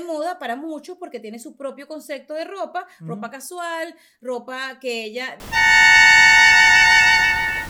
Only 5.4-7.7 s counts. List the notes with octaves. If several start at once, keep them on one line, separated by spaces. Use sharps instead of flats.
F#5 A5 A#5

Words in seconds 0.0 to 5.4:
moda para muchos porque tiene su propio concepto de ropa, ropa casual, ropa que ella